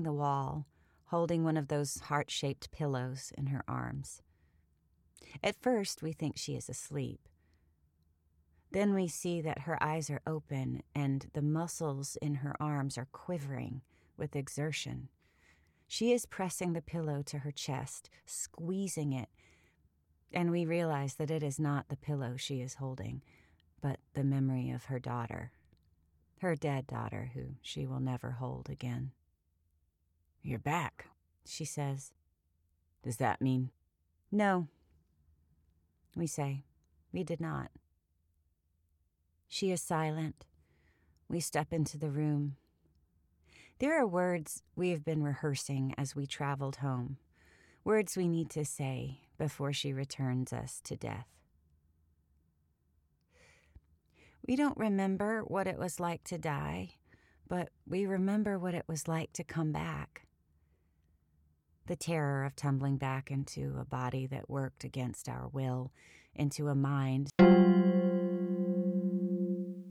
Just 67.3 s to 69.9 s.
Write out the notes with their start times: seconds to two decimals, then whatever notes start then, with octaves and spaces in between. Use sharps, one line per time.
67.39 F#3 G3 F4 C5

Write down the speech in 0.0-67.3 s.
the wall, holding one of those heart shaped pillows in her arms. At first, we think she is asleep. Then we see that her eyes are open and the muscles in her arms are quivering with exertion. She is pressing the pillow to her chest, squeezing it, and we realize that it is not the pillow she is holding, but the memory of her daughter, her dead daughter, who she will never hold again. You're back, she says. Does that mean? No. We say, we did not. She is silent. We step into the room. There are words we have been rehearsing as we traveled home, words we need to say before she returns us to death. We don't remember what it was like to die, but we remember what it was like to come back. The terror of tumbling back into a body that worked against our will, into a mind